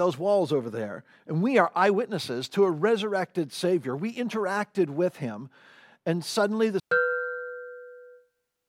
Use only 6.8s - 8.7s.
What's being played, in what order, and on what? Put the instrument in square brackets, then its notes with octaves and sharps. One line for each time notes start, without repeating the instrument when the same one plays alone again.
[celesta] B4 F6 G6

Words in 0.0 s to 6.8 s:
those walls over there. And we are eyewitnesses to a resurrected Savior. We interacted with him, and suddenly the